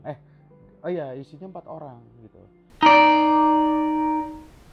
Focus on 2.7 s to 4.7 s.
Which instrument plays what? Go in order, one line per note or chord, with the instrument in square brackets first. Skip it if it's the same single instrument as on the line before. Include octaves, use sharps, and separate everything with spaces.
[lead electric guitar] D#4 D5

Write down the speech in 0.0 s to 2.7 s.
Eh oh iya isinya empat orang gitu.